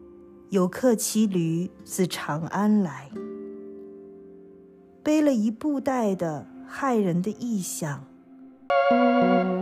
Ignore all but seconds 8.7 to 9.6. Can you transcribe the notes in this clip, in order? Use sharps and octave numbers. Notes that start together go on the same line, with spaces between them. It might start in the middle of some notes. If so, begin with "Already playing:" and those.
Already playing: C#5 F5
B3
F#3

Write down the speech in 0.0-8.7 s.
有客骑驴自长安来，背了一布袋的骇人的异象。